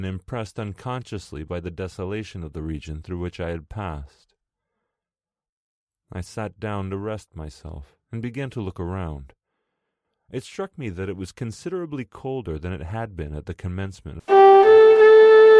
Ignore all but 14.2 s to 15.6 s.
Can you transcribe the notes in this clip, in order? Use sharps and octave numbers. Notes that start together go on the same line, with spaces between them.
G4
A4
A4